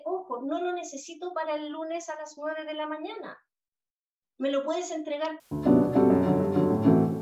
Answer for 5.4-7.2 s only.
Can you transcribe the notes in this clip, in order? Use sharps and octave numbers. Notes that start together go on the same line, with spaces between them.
D2
C3 F#3 B3 D4
B2
G3 C4 F#4 A4
F#2
D3 F#3
G2
D3 F#3
A2
E3 A3 C4 F#4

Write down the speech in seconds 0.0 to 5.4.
ojo, no lo necesito para el lunes a las 9 de la mañana. Me lo puedes entregar